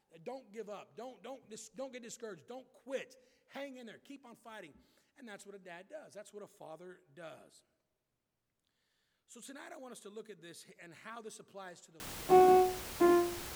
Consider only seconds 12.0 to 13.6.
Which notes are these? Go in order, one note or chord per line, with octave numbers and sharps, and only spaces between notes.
F#4
F4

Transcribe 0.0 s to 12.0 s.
Don't give up. Don't, don't, don't get discouraged. Don't quit. Hang in there. Keep on fighting. And that's what a dad does. That's what a father does. So tonight I want us to look at this and how this applies to the